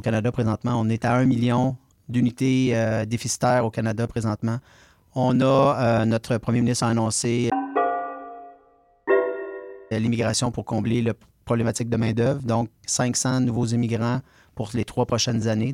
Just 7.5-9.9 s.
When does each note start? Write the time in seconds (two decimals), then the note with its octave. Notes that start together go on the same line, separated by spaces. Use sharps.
7.52 C#4 B5
7.76 G#4 A#4 C5 F5 G#5 D6
9.07 E4 F4 G4 B4 D5 E5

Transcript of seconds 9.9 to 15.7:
euh, l'immigration pour combler la problématique de main-d'œuvre. Donc, 500 nouveaux immigrants pour les trois prochaines années.